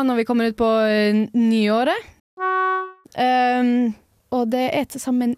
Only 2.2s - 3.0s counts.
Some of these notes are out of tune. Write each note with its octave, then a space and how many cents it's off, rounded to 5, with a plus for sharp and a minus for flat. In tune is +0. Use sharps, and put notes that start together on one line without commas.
F#4 +20